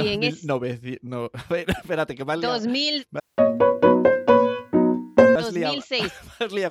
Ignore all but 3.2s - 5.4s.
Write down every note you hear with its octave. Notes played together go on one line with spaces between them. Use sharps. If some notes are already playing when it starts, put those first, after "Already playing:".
A#2 C#5 D#5
B4 C#5
F#3 B3 D#4 B4 C#5
C5
A#2 B4 C#5
F#3 B3 D#4
A#2 C5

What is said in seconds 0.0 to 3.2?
mil es- noveci- no, espérate, que me has liado, 2000, me